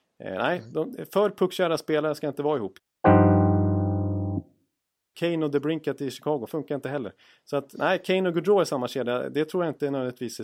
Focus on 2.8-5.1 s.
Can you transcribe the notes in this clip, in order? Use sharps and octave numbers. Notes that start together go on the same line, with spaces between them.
G2 F3 D#4 G4 C5 F#5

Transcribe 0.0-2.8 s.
Eh, nej, de, för puckkära spelare ska inte vara ihop.